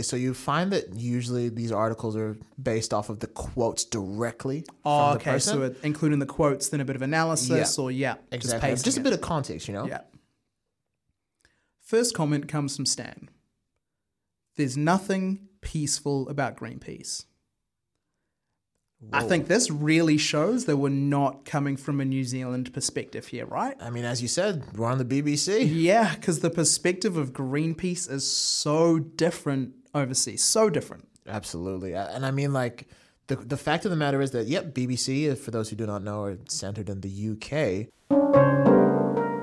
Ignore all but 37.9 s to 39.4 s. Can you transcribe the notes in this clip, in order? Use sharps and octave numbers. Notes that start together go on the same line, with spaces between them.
C#4 D4
C#3 C#4 C5 C#5
G3 A3 B3 D4 A#4 C5
A#4